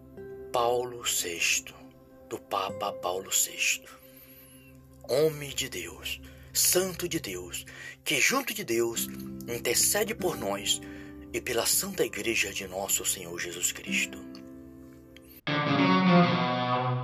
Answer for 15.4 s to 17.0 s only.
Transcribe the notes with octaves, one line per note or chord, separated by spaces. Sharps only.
D3
C#3
F#3
F3
B2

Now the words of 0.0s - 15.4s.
Paulo VI, do Papa Paulo VI, homem de Deus Santo de Deus, que junto de Deus intercede por nós e pela Santa Igreja de nosso Senhor Jesus Cristo.